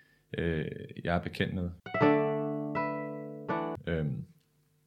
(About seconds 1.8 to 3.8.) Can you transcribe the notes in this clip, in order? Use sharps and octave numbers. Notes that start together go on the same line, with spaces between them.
F#5
E5
D3 A3 D4 A4 D5
B4 E5
E3 A3 D4 D5 F#5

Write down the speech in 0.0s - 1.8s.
øh, jeg er bekendt med.